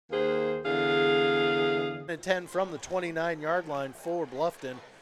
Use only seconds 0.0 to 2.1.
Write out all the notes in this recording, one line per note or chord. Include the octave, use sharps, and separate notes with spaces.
D#2 A#3 G#4 C5
E2 D3 G#4 F5